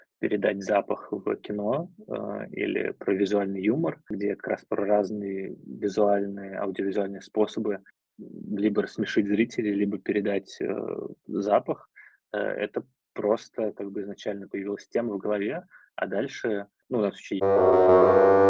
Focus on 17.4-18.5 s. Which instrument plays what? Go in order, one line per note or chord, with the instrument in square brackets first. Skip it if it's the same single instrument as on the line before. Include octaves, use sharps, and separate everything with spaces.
[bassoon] G2
F#2
F#2
F#2
G2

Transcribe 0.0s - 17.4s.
передать запах в кино э, или про визуальный юмор, где как раз про разные визуальные, аудиовизуальные способы либо рассмешить зрителей, либо передать запах. Это просто как бы изначально появилась тема в голове, а дальше, ну, в данном случае